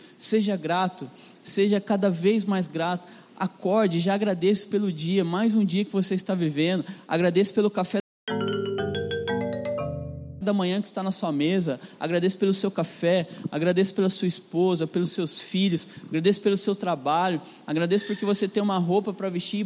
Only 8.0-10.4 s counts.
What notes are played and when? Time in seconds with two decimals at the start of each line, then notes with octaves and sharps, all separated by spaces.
8.28 A2 E3 G#3 B3 A4
8.41 G4
8.48 G#4
8.53 G4
8.66 G4
8.78 F#2 D3 G3 G#4
8.95 A#4
9.11 A#4
9.28 A#2 G3 B3 A#4
9.41 D5
9.53 C#5
9.65 D5
9.78 E2 C3 D#3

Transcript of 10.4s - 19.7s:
da manhã que está na sua mesa, agradeça pelo seu café, agradeça pela sua esposa, pelos seus filhos, agradeça pelo seu trabalho, agradeça porque você tem uma roupa para vestir